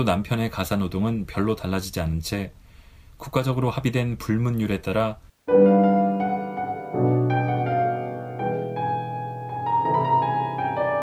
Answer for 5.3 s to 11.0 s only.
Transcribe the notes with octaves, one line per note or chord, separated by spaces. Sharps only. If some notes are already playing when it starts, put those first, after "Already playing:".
D#3 G3 B3 D4 B4
F5
F5
F#5
F#5
B2 F#3 A3 D4
G5
F#5
F5
E3 G#3 B3 G5
G#5
G#5
A#5
C3 E3 A3 C4 E4 A#5
B5
A#5
G#5
G5
D5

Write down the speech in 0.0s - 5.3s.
남편의 가사노동은 별로 달라지지 않은 채 국가적으로 합의된 불문율에 따라